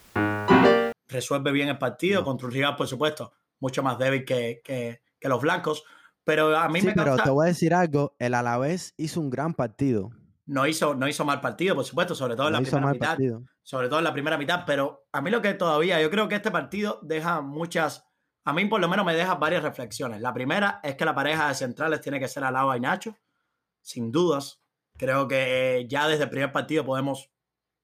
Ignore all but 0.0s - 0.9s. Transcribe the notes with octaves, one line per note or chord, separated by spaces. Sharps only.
G#2
A#1 C3 F#3 G4 B5
A#3 G4 D5